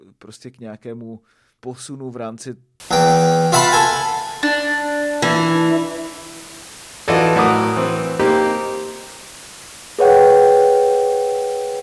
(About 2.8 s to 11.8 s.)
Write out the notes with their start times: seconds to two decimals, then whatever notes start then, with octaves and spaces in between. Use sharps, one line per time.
2.91 E2 G5
3.52 F4 E5 F#5 A5 B5 C6
3.72 A4 G#5
4.43 D4
5.22 E3
7.08 E3 F4 F#4 A4 D5 D#5
7.36 A2 F#4 A#4 D6 D#6
7.76 E3 C4
8.19 A#3 C4 D#4 G4
9.99 G#4 B4 C#5 F#5 G5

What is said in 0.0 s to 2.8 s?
prostě k nějakému posunu v rámci